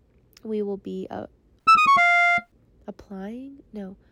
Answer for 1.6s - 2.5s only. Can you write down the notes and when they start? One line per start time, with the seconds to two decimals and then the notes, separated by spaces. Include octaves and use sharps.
1.68 E6
1.77 D#6
1.87 C#6
1.97 F5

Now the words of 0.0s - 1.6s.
we will be uh,